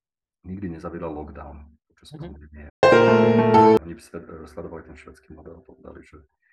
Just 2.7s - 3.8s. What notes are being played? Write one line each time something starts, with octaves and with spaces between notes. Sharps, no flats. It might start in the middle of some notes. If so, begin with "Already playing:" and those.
C5
A#2 A#4
A3
A#2
A3
A2 A4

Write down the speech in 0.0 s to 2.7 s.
nikdy nezaviedla lockdown počas mm-hmm. pandémie.